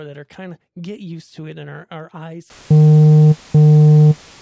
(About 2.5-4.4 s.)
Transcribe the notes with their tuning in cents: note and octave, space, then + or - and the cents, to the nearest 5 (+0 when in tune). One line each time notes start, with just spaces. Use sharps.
D#3 -30
D#3 -45